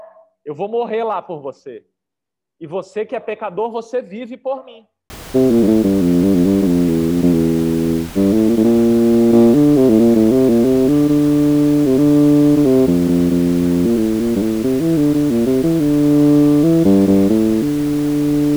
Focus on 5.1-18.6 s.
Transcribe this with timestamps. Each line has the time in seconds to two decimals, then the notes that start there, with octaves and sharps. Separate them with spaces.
5.34 C3
5.51 A#2
5.63 G2
5.67 A2
5.83 G2
6.01 F2
6.23 G2
6.34 F2
6.45 G2
6.62 G2
6.66 F2
6.89 E2
7.11 F2
7.23 F2
7.34 E2
8.16 G2
8.33 A2
8.49 A#2
8.57 A2
8.64 A#2
9.32 A#2
9.54 D3
9.76 C3
9.89 A2
9.99 A#2
10.15 A2
10.32 C3
10.49 A#2
10.65 C3
10.88 D3
11.09 D3
11.86 C3
11.98 D3
12.56 D3
12.65 C3
12.87 F2
13.08 F2
13.31 F2
13.86 A#2
13.97 A2
14.19 A#2
14.36 G2
14.42 A2
14.64 C3
14.80 E3
14.97 D3
15.14 D3
15.31 A#2
15.46 C3
15.63 E3
15.80 D3
16.63 E3
16.85 G2
17.07 G2
17.29 A2
17.62 D3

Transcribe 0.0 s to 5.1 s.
Eu vou morrer lá por você. E você que é pecador, você vive por mim.